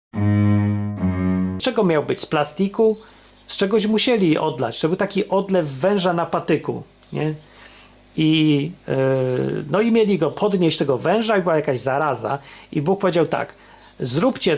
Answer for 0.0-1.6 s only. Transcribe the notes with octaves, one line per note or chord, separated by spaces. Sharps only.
G#2
F#2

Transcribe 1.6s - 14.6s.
czego miał być? Z plastiku? Z czegoś musieli odlać. To był taki odlew węża na patyku, nie? I, yy, no i mieli go podnieść tego węża i była jakaś zaraza. I Bóg powiedział tak: zróbcie